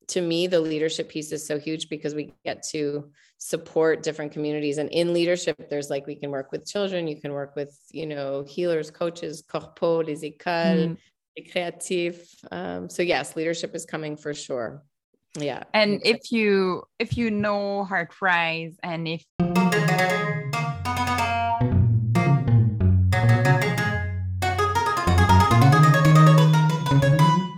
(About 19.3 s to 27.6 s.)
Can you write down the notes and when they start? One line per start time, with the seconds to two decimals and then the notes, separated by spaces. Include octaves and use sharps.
19.40 F3
19.56 F#3 A#3
19.66 F3
19.72 G#3
19.77 D#3
19.87 F3 F#3
19.98 F#3
20.10 G#3
20.21 D#3
20.32 B2
20.42 C#3
20.53 D#3 A#3
20.63 C#3
20.75 F#2
20.85 B3
20.97 B3
21.07 B3
21.18 A#3
21.50 G#2
21.61 B2
21.72 F#2
21.83 A#2
21.94 G#2
22.04 A#2
22.15 F3 A#3
22.26 C#3
22.37 B2
22.48 A#2
22.58 G#2
22.81 F#2
23.13 A#2 F#3
23.23 A#2
23.29 F#3
23.34 B2
23.45 C#3 F#3
23.56 B2
23.62 G#3
23.67 F3
23.78 B2 G#3
23.86 G#2
23.94 F2
24.02 F#2
24.42 F#4
24.58 G#4
24.75 A#4
24.86 G#4
24.97 F4
25.07 F2 F#4
25.18 F#2 G#4
25.29 F#2 A#4
25.40 G#4
25.51 A#2 F4
25.61 C#3 F#4
25.72 D#3 G#4
25.83 C#3 D#5
25.94 D#3 C#5
26.05 D#3 C#5
26.15 D#5
26.27 C#5
26.38 B4
26.53 A#4
26.69 F3 B4
26.81 C#3
26.86 B4
26.91 C#3
27.02 C#3 C#5
27.13 D#3
27.19 F3 B4
27.35 F#3